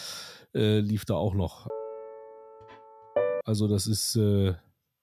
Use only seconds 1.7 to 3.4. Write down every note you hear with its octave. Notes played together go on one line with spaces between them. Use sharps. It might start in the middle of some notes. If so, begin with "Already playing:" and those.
Already playing: A4 C#5
B4 D5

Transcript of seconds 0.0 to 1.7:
äh, lief da auch noch.